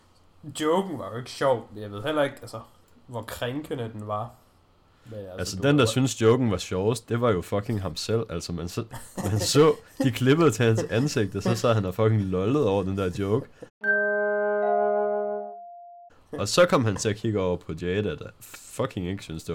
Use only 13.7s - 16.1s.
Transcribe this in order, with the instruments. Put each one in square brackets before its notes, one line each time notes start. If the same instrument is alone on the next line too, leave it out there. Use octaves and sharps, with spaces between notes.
[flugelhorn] G#3 [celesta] G6
[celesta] F5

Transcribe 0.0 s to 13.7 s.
Joken var jo ikke sjov, men jeg ved heller ikke, altså, hvor krænkende den var. Men, altså, altså den, der var... synes joken var sjovest, det var jo fucking ham selv. Altså, man så, man så de klippede til hans ansigt, og så så han der fucking lollet over den der joke.